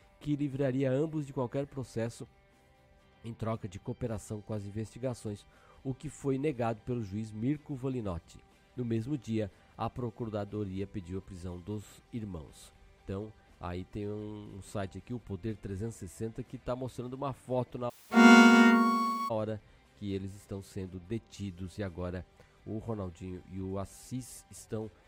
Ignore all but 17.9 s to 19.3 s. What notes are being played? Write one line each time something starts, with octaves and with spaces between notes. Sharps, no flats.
G#3 A#3 B3 F#4 F5
C#6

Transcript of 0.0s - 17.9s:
que livraria ambos de qualquer processo em troca de cooperação com as investigações, o que foi negado pelo juiz Mirko Volinotti. No mesmo dia, a procuradoria pediu a prisão dos irmãos. Então, Aí tem um, site aqui, o Poder 360, que está mostrando uma foto na